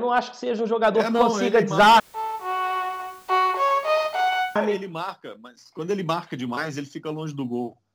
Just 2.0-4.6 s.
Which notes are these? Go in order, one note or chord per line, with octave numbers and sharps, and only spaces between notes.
A4
F#4
F#4
C#5
D#5
F#5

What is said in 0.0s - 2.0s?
Eu não acho que seja um jogador é, não, que consiga ele desarme.